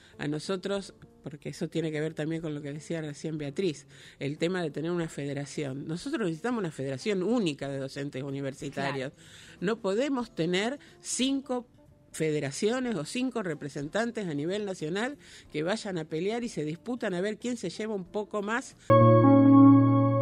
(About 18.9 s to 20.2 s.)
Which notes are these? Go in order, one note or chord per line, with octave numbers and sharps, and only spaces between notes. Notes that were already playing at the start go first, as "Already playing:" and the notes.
Already playing: A#2 D#4 C#5 C#6
A#2
C#4
C#4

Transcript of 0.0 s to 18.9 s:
A nosotros, porque eso tiene que ver también con lo que decía recién Beatriz, el tema de tener una federación. Nosotros necesitamos una federación única de docentes universitarios. No podemos tener cinco federaciones o cinco representantes a nivel nacional que vayan a pelear y se disputan a ver quién se lleva un poco más